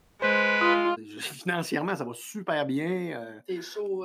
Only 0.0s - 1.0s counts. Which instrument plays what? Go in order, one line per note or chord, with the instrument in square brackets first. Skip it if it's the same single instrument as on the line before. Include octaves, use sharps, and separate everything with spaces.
[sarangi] G#3 [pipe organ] B4 [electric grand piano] C5
[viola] F4 [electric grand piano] D#6